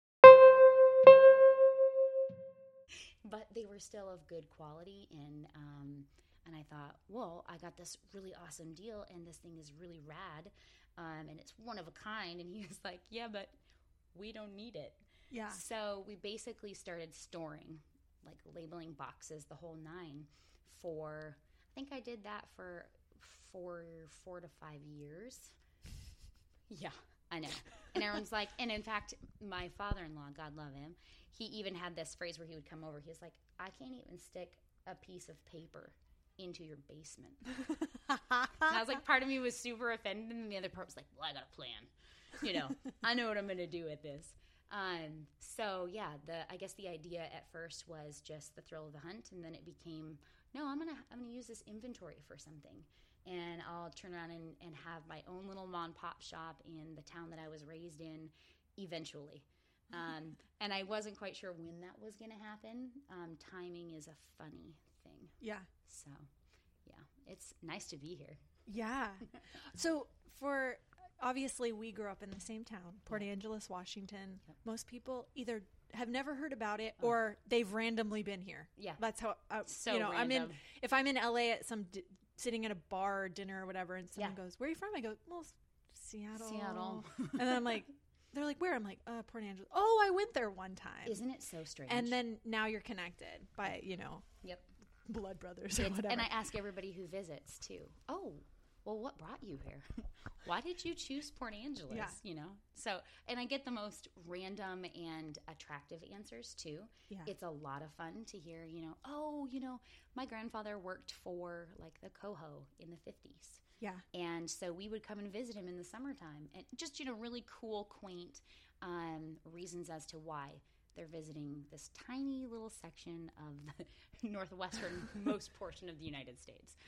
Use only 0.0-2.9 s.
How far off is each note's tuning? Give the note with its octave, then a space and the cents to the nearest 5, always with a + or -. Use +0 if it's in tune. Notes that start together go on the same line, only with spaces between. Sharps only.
C5 +0
C5 +30